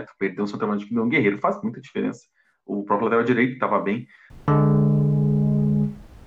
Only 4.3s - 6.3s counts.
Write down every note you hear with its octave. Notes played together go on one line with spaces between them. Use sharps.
D3 G#3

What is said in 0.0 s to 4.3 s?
Tu perdeu o centroavante que não, o Guerreiro faz muita diferença. O próprio lateral direito estava bem,